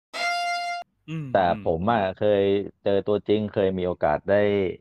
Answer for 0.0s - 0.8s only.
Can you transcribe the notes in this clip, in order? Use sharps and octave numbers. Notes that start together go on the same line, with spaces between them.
F5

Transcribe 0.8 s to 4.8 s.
อืมแต่อืผมอะเคยเจอตัวจริงเคยมีโอกาสได้